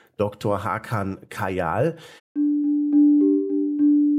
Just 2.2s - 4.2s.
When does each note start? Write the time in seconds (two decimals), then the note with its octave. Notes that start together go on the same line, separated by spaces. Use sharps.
2.36 D4
2.64 D4
2.93 D4
3.21 G4
3.50 D4
3.79 D4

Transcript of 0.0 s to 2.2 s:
Dr. Hakan Kayal